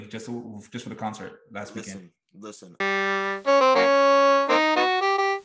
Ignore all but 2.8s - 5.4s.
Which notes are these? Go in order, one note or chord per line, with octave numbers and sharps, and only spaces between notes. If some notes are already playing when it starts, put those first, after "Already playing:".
Already playing: G3
C#4
C4
F#3 A#3 C#4
A#3 C4 D#4
B3 D#4 F#4
G4
G4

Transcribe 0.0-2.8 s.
just to, just for the concert last weekend. Listen, listen.